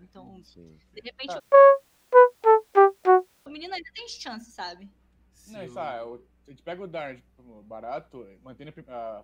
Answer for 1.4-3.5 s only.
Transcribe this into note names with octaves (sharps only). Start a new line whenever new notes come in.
C#5
B4
A4
G4
F#4